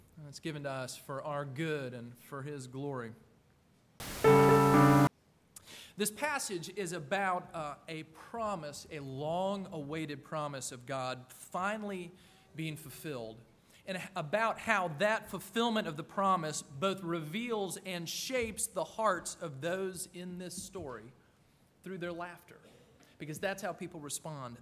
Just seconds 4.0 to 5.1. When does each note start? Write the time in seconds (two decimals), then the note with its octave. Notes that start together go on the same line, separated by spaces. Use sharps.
4.24 C#3 G3 A4
4.49 A4
4.74 C#3 G3 D4